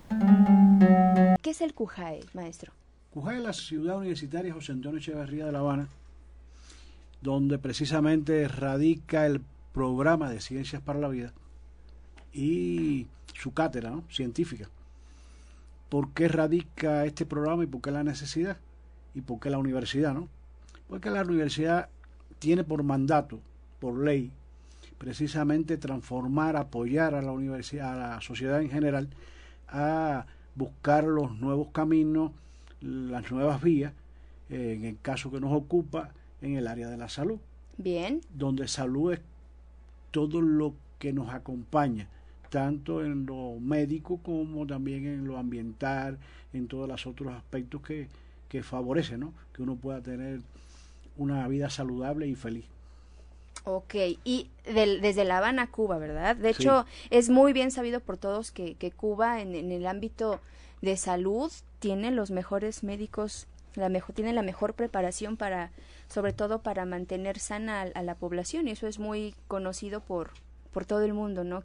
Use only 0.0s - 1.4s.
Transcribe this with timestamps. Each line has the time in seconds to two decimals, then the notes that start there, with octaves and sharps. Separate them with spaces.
0.10 A3
0.21 G3
0.27 G#3
0.46 G3
0.81 F#3
1.16 F#3